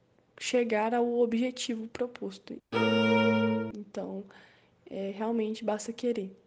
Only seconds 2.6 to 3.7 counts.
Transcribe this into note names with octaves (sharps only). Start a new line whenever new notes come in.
A2 A#4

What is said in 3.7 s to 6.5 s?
Então, é, realmente basta querer.